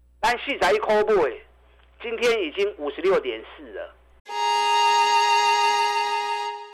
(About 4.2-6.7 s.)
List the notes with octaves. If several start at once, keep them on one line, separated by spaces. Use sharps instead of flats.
G#4 A#5